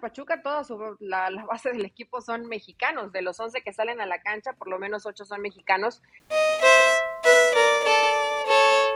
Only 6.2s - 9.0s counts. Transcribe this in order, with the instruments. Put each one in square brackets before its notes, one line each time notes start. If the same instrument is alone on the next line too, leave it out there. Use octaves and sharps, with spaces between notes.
[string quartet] D#5
[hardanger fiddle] C5 [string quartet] E5
[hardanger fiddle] B4 [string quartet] E5
[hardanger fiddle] A#4 [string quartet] D5
[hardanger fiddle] A4 [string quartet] D5
[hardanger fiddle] A4 [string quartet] C#5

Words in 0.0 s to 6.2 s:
Pachuca, toda su, la, base del equipo son mexicanos. De los 11 que salen a la cancha, por lo menos 8 son mexicanos.